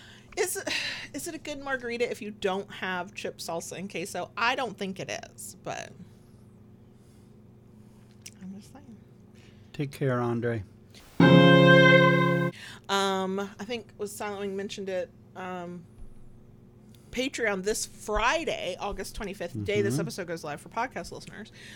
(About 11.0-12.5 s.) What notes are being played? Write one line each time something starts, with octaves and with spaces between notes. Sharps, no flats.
C#3 F3 C5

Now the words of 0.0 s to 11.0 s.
is is it a good margarita if you don't have chip salsa and queso? I don't think it is, but I'm just saying. take care, Andre.